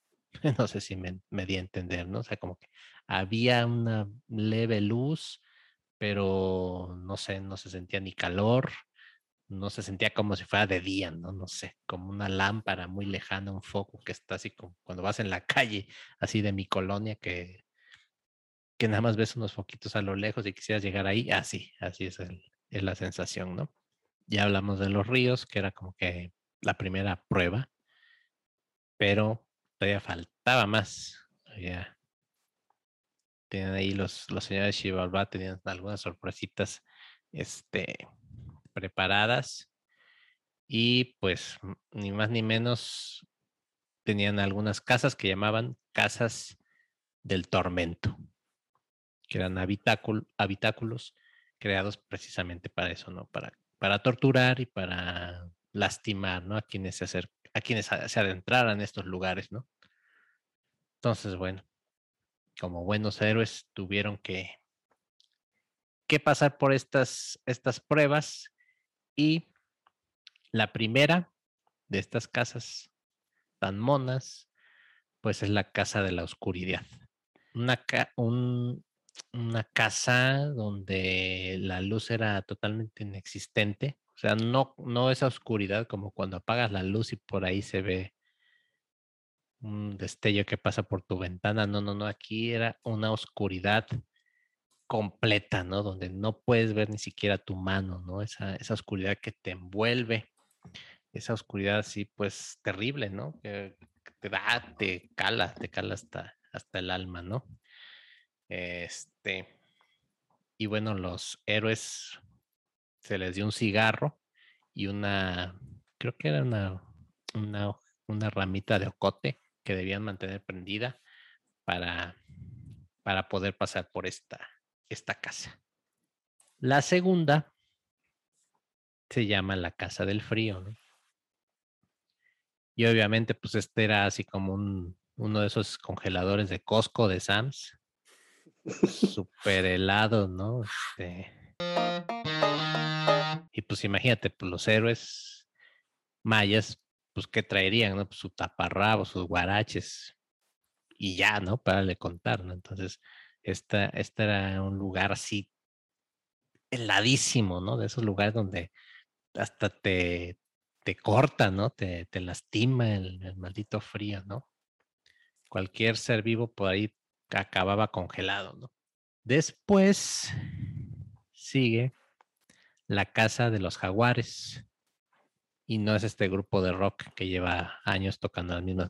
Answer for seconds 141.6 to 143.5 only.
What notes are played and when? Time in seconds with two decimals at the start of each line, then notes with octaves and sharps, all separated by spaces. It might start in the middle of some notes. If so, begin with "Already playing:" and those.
Already playing: F3
141.76 A#3 D#4
142.09 A#3
142.25 D#3
142.42 D3 D4 G#4 D#5
142.58 D#3
142.75 A#3
143.07 D4 G#4 D#5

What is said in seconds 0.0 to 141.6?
No sé si me, di a entender, ¿no? O sea, como que había una leve luz, pero no sé, no se sentía ni calor, no se sentía como si fuera de día, ¿no? No sé, como una lámpara muy lejana, un foco que está así como cuando vas en la calle, así de mi colonia, que que nada más ves unos foquitos a lo lejos y quisieras llegar ahí, así, así es, es la sensación, ¿no? Ya hablamos de los ríos, que era como que la primera prueba, pero todavía faltaba más. Ya tenían ahí los, los señores Chivalba, tenían algunas sorpresitas este, preparadas y pues ni más ni menos tenían algunas casas que llamaban casas del tormento que eran habitáculos creados precisamente para eso, ¿no? Para, para torturar y para lastimar, ¿no? A quienes se a quienes se adentraran en estos lugares, ¿no? Entonces, bueno, como buenos héroes tuvieron que, que pasar por estas, estas pruebas y la primera de estas casas tan monas, pues es la casa de la oscuridad. Una, un, una casa donde la luz era totalmente inexistente. O sea, no, no esa oscuridad como cuando apagas la luz y por ahí se ve un destello que pasa por tu ventana. No, no, no. Aquí era una oscuridad completa, ¿no? Donde no puedes ver ni siquiera tu mano, ¿no? Esa, esa oscuridad que te envuelve. Esa oscuridad así, pues, terrible, ¿no? Que, te da, te cala, te cala hasta, hasta el alma, ¿no? Este, y bueno, los héroes se les dio un cigarro y una, creo que era una, una, ramita de ocote que debían mantener prendida para, para poder pasar por esta, esta casa. La segunda se llama la Casa del Frío, Y obviamente, pues este era así como un, uno de esos congeladores de Costco de Sams, súper helado, ¿no? Este,